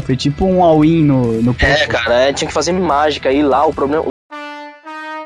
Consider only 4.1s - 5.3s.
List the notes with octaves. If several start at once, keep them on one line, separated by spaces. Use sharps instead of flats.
D4
D#4